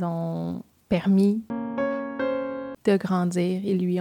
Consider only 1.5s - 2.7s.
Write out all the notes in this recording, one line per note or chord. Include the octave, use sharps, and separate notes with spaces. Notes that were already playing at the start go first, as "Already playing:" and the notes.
Already playing: A#3 C#4
C#4 C#5
C#4 C5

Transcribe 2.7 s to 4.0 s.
de grandir, ils lui